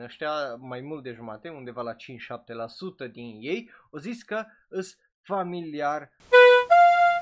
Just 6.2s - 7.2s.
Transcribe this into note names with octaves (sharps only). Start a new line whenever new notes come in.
B4
F5